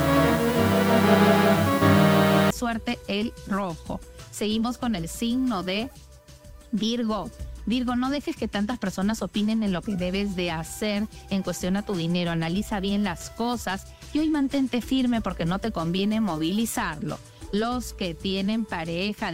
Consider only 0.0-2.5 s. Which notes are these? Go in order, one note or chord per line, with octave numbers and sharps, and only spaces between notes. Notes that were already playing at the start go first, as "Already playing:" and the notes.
Already playing: D#2 C#3 E3
C#4
A#3
A#3
B3
G2 E3 A#3
B3
A#3
G#3
G#3
G#3
C#4
G2 D#3 C#4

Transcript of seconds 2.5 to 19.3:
suerte el rojo. Seguimos con el signo de Virgo. Virgo, no dejes que tantas personas opinen en lo que debes de hacer en cuestión a tu dinero. Analiza bien las cosas y hoy mantente firme porque no te conviene movilizarlo. Los que tienen pareja,